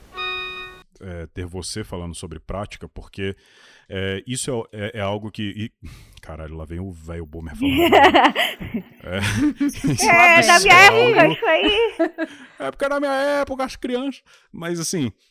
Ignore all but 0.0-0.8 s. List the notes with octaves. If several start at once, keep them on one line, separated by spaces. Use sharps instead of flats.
F#4 D#6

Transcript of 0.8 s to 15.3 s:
é, ter você falando sobre prática, porque é, isso é, é, é, algo que. E, caralho, lá vem o velho Boomer falando. é, é da minha época, isso aí. É porque da minha época, as crianças. Mas assim,